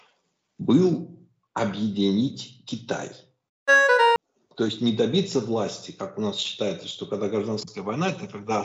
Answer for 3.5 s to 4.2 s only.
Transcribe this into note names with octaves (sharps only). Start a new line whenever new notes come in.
C#5
B4
A#4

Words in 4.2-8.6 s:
То есть не добиться власти, как у нас считается, что когда гражданская война, это когда